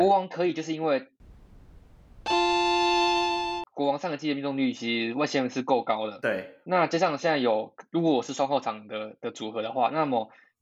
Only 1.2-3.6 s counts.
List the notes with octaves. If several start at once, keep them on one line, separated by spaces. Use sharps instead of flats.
F4 A5